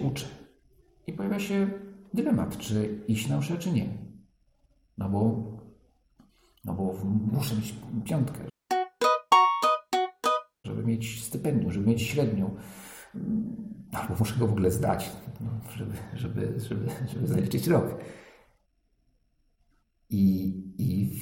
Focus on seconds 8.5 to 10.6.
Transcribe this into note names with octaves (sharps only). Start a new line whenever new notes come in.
F#4
B4 D#5
F#4 A#5 C#6
B4 D#5
F#4
B4 D#5